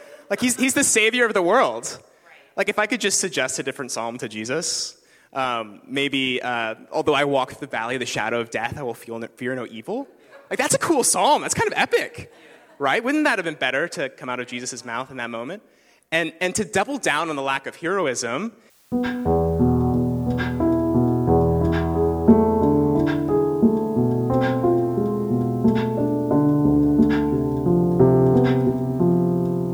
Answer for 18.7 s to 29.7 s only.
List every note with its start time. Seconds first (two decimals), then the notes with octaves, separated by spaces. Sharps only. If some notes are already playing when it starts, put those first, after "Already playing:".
18.92 B3
19.25 E2
19.59 B2
19.93 E2
20.26 B3
20.60 E4
20.94 B2
21.27 E2
21.61 E4
21.95 G#4
22.28 A3
22.61 D3
22.95 E4
23.28 G#4
23.62 A3
23.96 B2
24.30 C4
24.63 F4
24.97 G#3
25.30 B2
25.64 A3
25.97 D4
26.31 D3
26.65 D2
26.98 A3
27.32 C3
27.66 F3
27.99 C3
28.33 B3
28.67 C3
29.00 F3